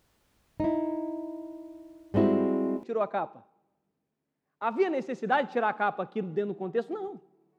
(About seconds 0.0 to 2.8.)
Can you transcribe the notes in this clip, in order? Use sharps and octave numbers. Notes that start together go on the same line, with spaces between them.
D#4 E4
G3 G#3 C4 E4 F#4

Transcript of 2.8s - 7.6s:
tirou a capa? Havia necessidade de tirar a capa aqui dentro do contexto? Não.